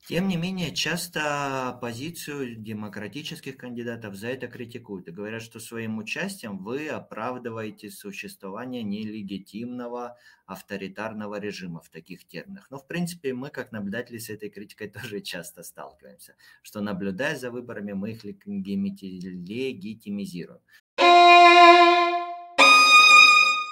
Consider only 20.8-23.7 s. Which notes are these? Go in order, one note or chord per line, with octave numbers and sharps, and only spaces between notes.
F4
D#6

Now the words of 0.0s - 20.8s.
Тем не менее, часто позицию демократических кандидатов за это критикуют и говорят, что своим участием вы оправдываете существование нелегитимного авторитарного режима в таких терминах. Но, в принципе, мы, как наблюдатели, с этой критикой тоже часто сталкиваемся, что, наблюдая за выборами, мы их легитимизируем.